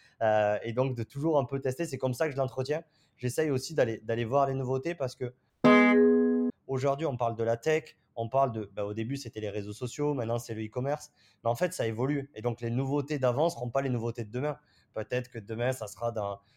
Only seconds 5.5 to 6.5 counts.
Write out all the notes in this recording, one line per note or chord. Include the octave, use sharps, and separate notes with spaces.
G#3 B3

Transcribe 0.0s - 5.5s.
et donc de toujours un peu tester, c'est comme ça que je l'entretiens. J'essaye aussi d'aller voir les nouveautés parce que